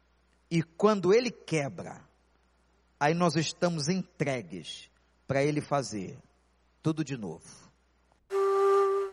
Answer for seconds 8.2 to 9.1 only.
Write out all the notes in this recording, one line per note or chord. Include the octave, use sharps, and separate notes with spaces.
G4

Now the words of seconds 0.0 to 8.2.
E quando Ele quebra, aí nós estamos entregues para Ele fazer tudo de novo.